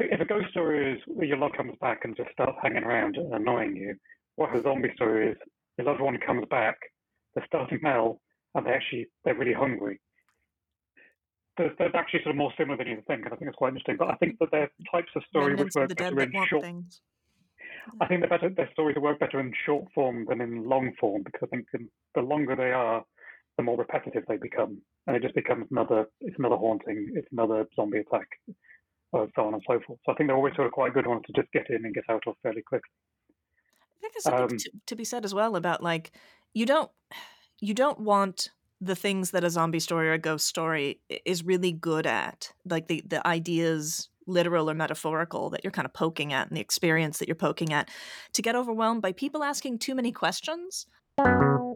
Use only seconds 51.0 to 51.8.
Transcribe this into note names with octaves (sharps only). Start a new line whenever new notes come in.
C#4
F#2 B3
C#3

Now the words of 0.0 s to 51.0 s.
if a ghost story is your love comes back and just starts hanging around and annoying you, what a zombie story is your loved one comes back, they're starting hell, and they actually they're really hungry. They're, actually sort of more similar than you think, and I think it's quite interesting. But I think that they're types of story which work better in short. Things. I think they're better. Their stories work better in short form than in long form because I think the longer they are, the more repetitive they become, and it just becomes another it's another haunting, it's another zombie attack, uh, so on and so forth. So I think they're always sort of quite good ones to just get in and get out of fairly quickly. I think there's something um, to, to be said as well about like you don't you don't want the things that a zombie story or a ghost story is really good at, like the the ideas literal or metaphorical that you're kind of poking at and the experience that you're poking at to get overwhelmed by people asking too many questions.